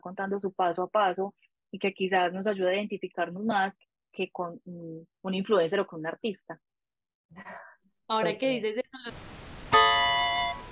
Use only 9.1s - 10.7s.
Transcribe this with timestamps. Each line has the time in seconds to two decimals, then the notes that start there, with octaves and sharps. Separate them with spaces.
9.73 A4 C#5 F5 B5 D#6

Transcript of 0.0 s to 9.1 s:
contando su paso a paso y que quizás nos ayude a identificarnos más que con un influencer o con un artista. Ahora que dices eso, lo